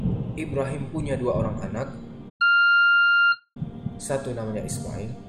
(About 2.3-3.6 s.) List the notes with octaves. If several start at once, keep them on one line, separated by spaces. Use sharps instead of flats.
F6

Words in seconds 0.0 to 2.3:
Ibrahim punya dua orang anak.